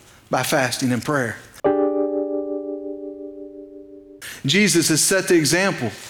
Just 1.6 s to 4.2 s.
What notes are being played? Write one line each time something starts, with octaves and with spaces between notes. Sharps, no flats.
D4 G4 G#4 D5